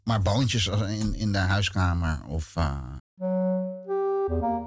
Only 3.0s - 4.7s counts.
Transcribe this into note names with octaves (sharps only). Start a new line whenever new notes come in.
F#3
G4
E2
A#3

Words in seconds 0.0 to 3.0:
Maar boontjes als in, in de huiskamer of, eh,